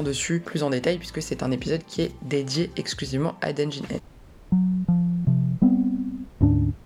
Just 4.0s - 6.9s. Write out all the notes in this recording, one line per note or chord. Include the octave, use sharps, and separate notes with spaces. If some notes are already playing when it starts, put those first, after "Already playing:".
F#3
F3
C3 F3
G3 B3 C4
D2 G#2 C#4 D4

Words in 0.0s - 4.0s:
dessus plus en détail puisque c'est un épisode qui est dédié exclusivement à Denjin N.